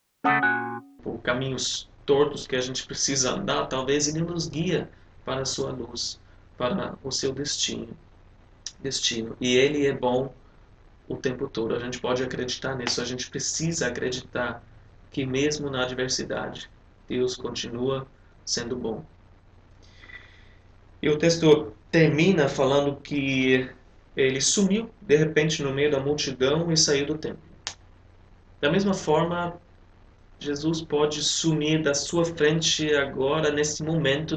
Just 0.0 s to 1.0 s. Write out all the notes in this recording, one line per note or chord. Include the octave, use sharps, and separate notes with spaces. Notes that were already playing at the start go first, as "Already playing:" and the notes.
C#3 A3 C#4 A4 F#5 D#6
A#2 F#4 G#5